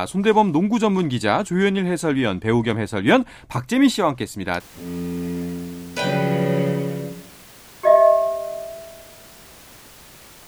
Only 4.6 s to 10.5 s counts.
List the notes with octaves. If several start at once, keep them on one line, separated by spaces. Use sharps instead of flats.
F2
C#3 F3 F#3 B4 D5 G5
G4 D#5 E5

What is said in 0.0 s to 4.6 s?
손대범 농구 전문 기자, 조현일 해설위원, 배우 겸 해설위원, 박재민 씨와 함께 했습니다.